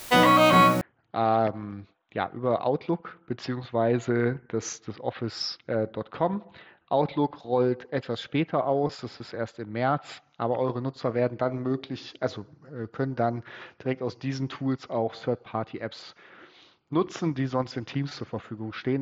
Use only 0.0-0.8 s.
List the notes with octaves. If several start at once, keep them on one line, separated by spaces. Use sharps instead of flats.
B2 F#3 B3 D#4
C#4
D#4
B2 F#3 C#4 D#4